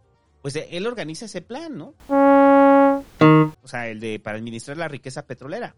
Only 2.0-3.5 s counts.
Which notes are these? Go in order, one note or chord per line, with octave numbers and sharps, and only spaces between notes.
C#4
D#3